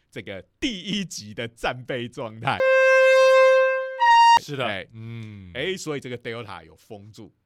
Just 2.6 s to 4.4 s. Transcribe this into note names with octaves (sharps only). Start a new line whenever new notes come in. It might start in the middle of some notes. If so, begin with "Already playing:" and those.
Already playing: C5
A#5